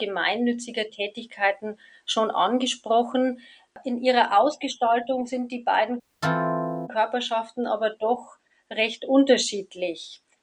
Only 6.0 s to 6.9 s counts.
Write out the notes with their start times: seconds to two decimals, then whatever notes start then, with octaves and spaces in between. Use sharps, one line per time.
6.22 E3 C4 F4 A4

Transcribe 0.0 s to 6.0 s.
gemeinnütziger Tätigkeiten schon angesprochen. In ihrer Ausgestaltung sind die beiden